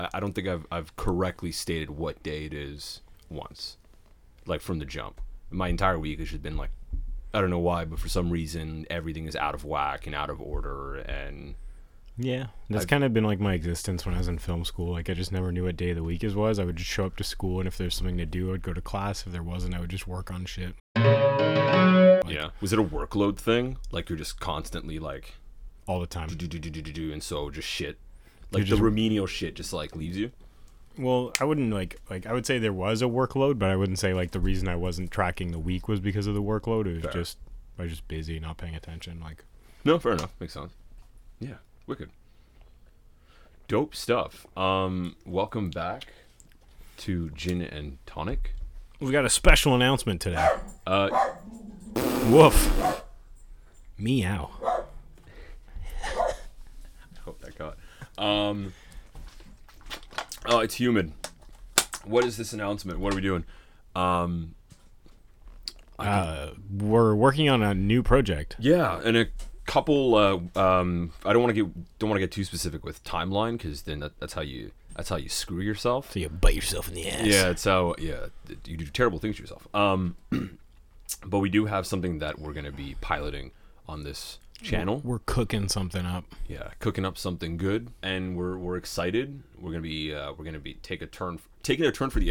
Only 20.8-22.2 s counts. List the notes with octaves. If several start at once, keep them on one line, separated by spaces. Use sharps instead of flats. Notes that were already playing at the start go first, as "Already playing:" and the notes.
A#2
C#3
D#3
C#3
D#3
F#3